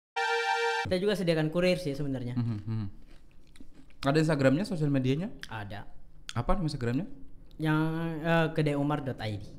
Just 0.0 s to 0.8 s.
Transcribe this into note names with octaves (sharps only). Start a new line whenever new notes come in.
A#4 G5 A5